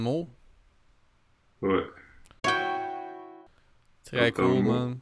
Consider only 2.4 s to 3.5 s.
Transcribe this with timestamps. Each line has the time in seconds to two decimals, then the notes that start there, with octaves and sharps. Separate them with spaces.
2.44 E4 F#4 C#5 G5